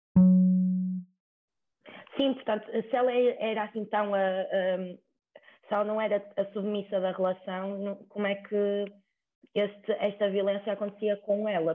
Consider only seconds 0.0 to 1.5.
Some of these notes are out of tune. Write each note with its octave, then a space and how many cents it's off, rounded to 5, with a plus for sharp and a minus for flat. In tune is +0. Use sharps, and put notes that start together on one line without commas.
F#3 -5